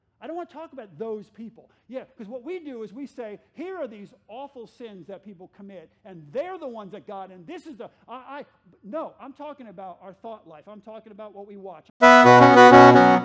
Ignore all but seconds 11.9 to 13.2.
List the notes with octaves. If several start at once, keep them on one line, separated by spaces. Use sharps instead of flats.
B3 B4 E5
B2 F#4 B4
C#4 F#4
B3
F#4 B4
B2 C#4 F#4
F#3 B3 C#4 F#4